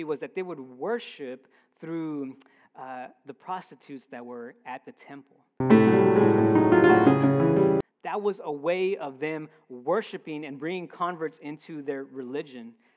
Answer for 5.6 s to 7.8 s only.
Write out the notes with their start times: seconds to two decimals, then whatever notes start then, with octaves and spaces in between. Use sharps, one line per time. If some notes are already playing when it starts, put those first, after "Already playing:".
Already playing: C3
5.70 A2 A3
5.87 F#3
5.93 G3
6.04 F#3
6.16 G#3
6.21 A2
6.38 A2
6.55 F#3 D#4
6.72 F#3 F4
6.84 F4
6.89 A2 F#4
7.06 C#3 G#4
7.23 C#3
7.40 E3
7.56 G3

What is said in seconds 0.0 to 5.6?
was that they would worship through uh, the prostitutes that were at the temple.